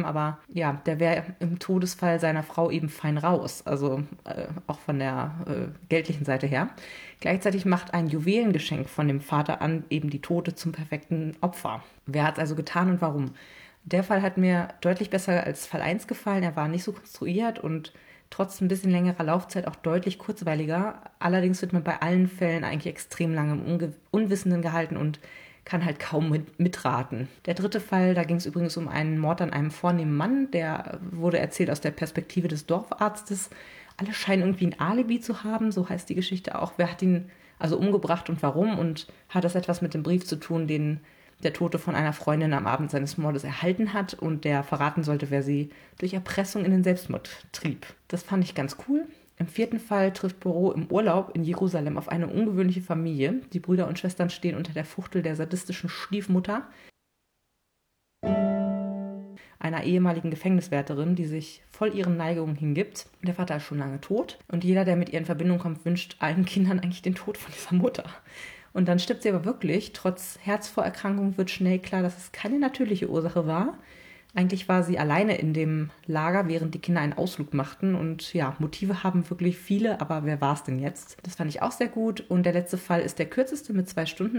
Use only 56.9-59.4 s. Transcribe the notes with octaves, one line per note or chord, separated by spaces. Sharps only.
G3 A4 E5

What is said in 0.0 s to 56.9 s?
Aber ja, der wäre im Todesfall seiner Frau eben fein raus. Also äh, auch von der äh, geldlichen Seite her. Gleichzeitig macht ein Juwelengeschenk von dem Vater an eben die Tote zum perfekten Opfer. Wer hat es also getan und warum? Der Fall hat mir deutlich besser als Fall 1 gefallen. Er war nicht so konstruiert und trotz ein bisschen längerer Laufzeit auch deutlich kurzweiliger. Allerdings wird man bei allen Fällen eigentlich extrem lange im Unwissenden gehalten und kann halt kaum mit, mitraten. Der dritte Fall, da ging es übrigens um einen Mord an einem vornehmen Mann, der wurde erzählt aus der Perspektive des Dorfarztes. Alle scheinen irgendwie ein Alibi zu haben, so heißt die Geschichte auch. Wer hat ihn also umgebracht und warum? Und hat das etwas mit dem Brief zu tun, den der Tote von einer Freundin am Abend seines Mordes erhalten hat und der verraten sollte, wer sie durch Erpressung in den Selbstmord trieb. Das fand ich ganz cool. Im vierten Fall trifft Poirot im Urlaub in Jerusalem auf eine ungewöhnliche Familie. Die Brüder und Schwestern stehen unter der Fuchtel der sadistischen Stiefmutter,